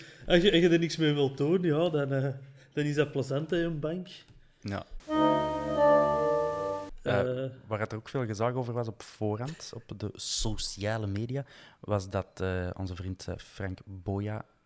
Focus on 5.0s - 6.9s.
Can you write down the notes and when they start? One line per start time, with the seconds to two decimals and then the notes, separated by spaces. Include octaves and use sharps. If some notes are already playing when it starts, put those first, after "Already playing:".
5.09 D2 D#4 D#5
5.43 D2
5.67 D#5
5.76 D2 D4 D5
6.09 D#3
6.43 G2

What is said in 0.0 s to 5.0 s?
als je, als je er niks mee wilt doen, ja, dan, uh, dan is dat plezant, een bank. Ja.